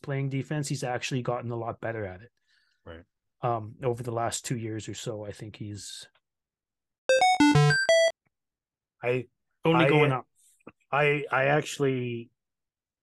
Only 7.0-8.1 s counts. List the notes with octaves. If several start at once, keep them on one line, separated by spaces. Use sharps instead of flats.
C5
F#5
D4
D3
G6
E5